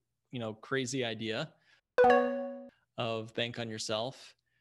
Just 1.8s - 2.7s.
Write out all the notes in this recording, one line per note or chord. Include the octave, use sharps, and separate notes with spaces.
B4
B3
C#5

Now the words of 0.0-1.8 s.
you know, crazy idea